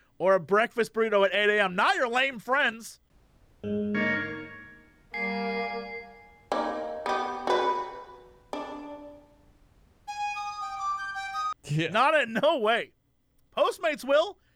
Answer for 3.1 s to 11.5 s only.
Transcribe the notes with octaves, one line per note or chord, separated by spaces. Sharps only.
G#2 G#3
D3 A#3 D#4 C#5 A6
G3 A#3 G#5 C7
A#3 D#4
B3 G4
F#4 B4
D4
G#5
D#6
G5
D6
G6
G5
D#6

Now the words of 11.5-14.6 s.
Yeah. Not in no way. Postmates will,